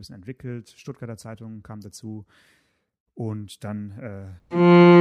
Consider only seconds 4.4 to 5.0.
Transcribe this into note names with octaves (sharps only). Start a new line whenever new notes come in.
F3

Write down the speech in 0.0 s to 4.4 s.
bisschen entwickelt. Stuttgarter Zeitung kam dazu. Und dann äh,